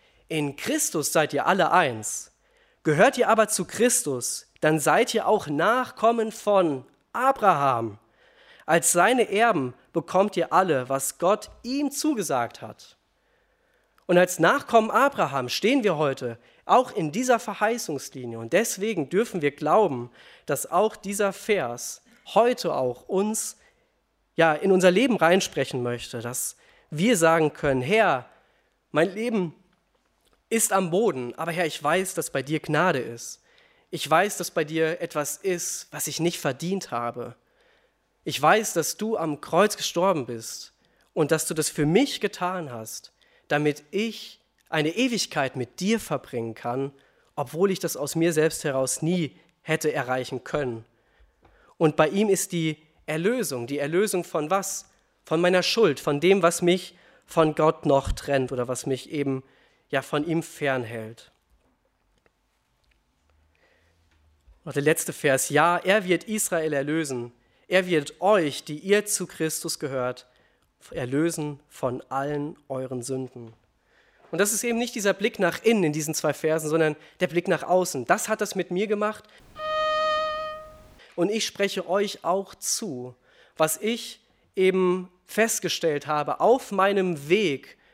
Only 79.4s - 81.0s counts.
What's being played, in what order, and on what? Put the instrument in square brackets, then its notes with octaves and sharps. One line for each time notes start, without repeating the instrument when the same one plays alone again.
[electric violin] D#5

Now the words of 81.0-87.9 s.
und ich spreche euch auch zu, was ich eben festgestellt habe auf meinem Weg